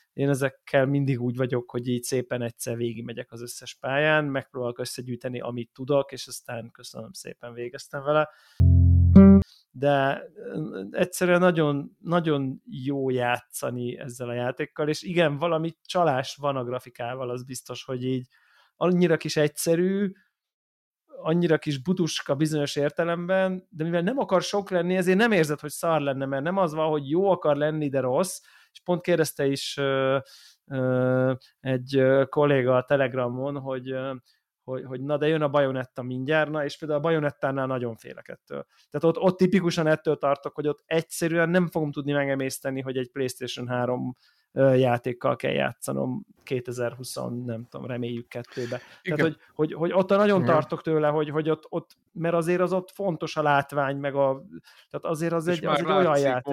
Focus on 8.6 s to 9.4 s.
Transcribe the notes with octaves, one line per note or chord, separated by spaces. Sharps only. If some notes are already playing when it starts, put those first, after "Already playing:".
Already playing: F2 C3
G3